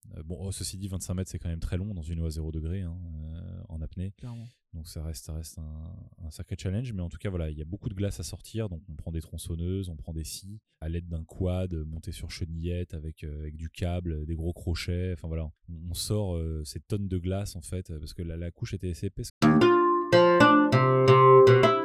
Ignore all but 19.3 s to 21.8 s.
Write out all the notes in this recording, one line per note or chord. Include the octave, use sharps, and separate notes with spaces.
D#2
F4
F3
D4
C3
C3
B2
E4